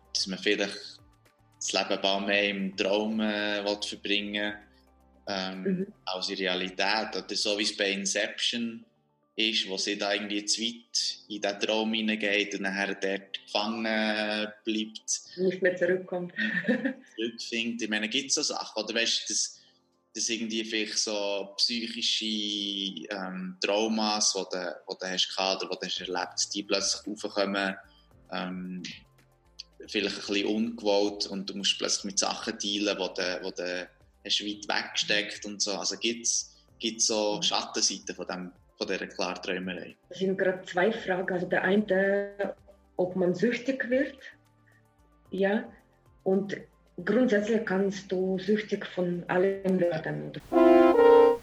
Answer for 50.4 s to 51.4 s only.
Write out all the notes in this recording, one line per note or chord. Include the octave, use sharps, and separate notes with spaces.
C4 E4 F4
C4 D4 A4 A#4